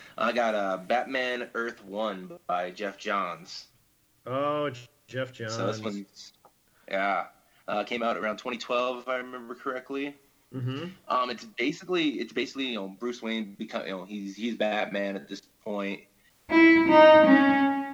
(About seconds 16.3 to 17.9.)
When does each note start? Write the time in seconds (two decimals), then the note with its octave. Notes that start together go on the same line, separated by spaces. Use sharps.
16.50 E4
16.89 D#4
17.27 C#4